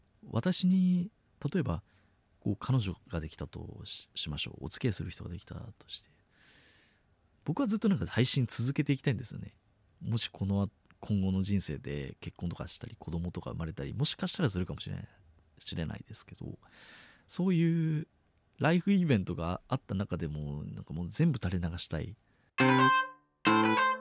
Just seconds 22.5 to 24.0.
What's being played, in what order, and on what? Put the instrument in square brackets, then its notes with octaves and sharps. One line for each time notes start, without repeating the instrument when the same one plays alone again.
[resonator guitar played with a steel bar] C3 [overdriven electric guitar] C5
[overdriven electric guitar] B4
C5
[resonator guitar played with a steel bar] A2 [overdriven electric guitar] C5
[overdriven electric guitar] B4
C5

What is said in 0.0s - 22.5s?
私に例えばこう彼女ができたとしましょう。お付き合いする人ができたとして。僕はずっとなんか配信続けていきたいんですよね。もしこの今後の人生で結婚とかしたり子供とか生まれたりもしかしたらするかもしれない知れないですけどそういうライフイベントがあった中でもなんかもう全部垂れ流したい